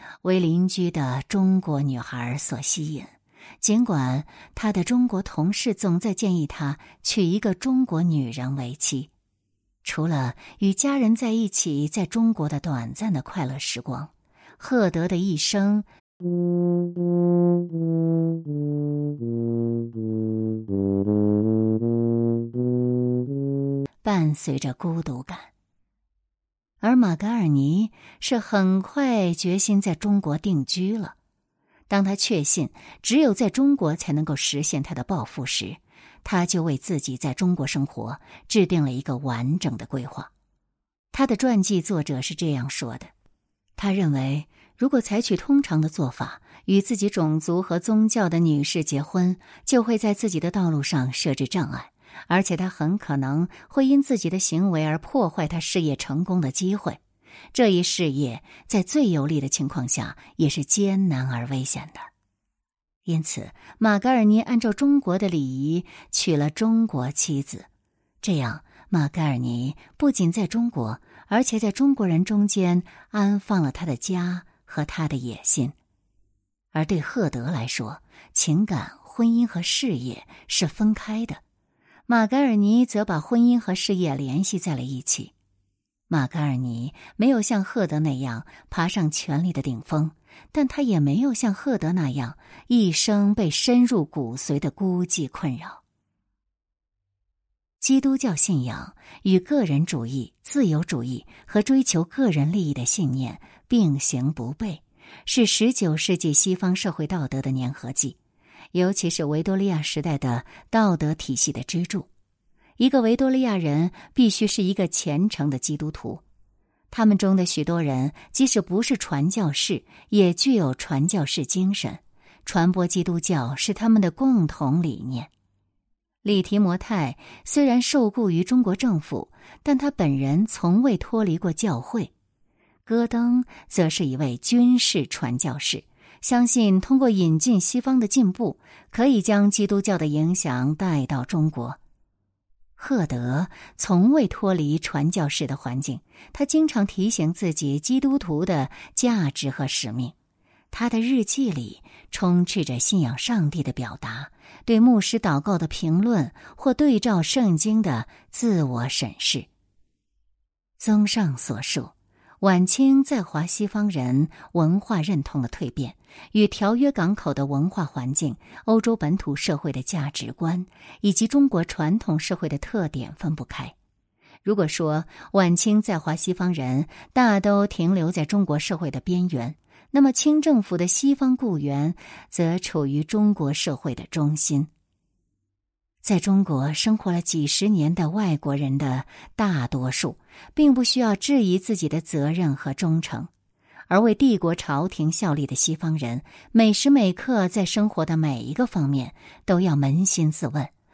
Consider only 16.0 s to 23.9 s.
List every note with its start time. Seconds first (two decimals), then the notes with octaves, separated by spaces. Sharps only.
16.22 F3
16.97 F3
17.71 E3
18.46 D3
19.20 A#2
19.95 A2
20.69 G2
21.06 G#2
21.42 A2
21.80 A#2
22.55 B2
23.28 C#3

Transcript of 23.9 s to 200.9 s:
伴随着孤独感。而马格尔尼是很快决心在中国定居了。当他确信只有在中国才能够实现他的抱负时，他就为自己在中国生活制定了一个完整的规划。他的传记作者是这样说的：“他认为，如果采取通常的做法，与自己种族和宗教的女士结婚，就会在自己的道路上设置障碍，而且他很可能会因自己的行为而破坏他事业成功的机会。这一事业在最有利的情况下也是艰难而危险的。因此，马格尔尼按照中国的礼仪娶了中国妻子，这样。”马盖尔尼不仅在中国，而且在中国人中间安放了他的家和他的野心。而对赫德来说，情感、婚姻和事业是分开的。马盖尔尼则把婚姻和事业联系在了一起。马盖尔尼没有像赫德那样爬上权力的顶峰，但他也没有像赫德那样一生被深入骨髓的孤寂困扰。基督教信仰与个人主义、自由主义和追求个人利益的信念并行不悖，是十九世纪西方社会道德的粘合剂，尤其是维多利亚时代的道德体系的支柱。一个维多利亚人必须是一个虔诚的基督徒，他们中的许多人即使不是传教士，也具有传教士精神，传播基督教是他们的共同理念。李提摩太虽然受雇于中国政府，但他本人从未脱离过教会。戈登则是一位军事传教士，相信通过引进西方的进步，可以将基督教的影响带到中国。赫德从未脱离传教士的环境，他经常提醒自己基督徒的价值和使命。他的日记里充斥着信仰上帝的表达。对牧师祷告的评论，或对照圣经的自我审视。综上所述，晚清在华西方人文化认同的蜕变，与条约港口的文化环境、欧洲本土社会的价值观以及中国传统社会的特点分不开。如果说晚清在华西方人大都停留在中国社会的边缘，那么清政府的西方雇员则处于中国社会的中心。在中国生活了几十年的外国人的大多数，并不需要质疑自己的责任和忠诚；而为帝国朝廷效力的西方人，每时每刻在生活的每一个方面都要扪心自问：